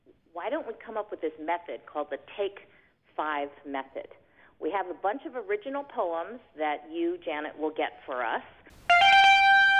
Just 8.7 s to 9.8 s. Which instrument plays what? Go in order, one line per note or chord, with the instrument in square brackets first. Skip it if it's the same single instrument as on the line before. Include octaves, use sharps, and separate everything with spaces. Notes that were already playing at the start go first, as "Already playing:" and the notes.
[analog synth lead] F5
G5
G5
G5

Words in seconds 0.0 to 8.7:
why don't we come up with this method called the Take Five method? We have a bunch of original poems that you, Janet, will get for us,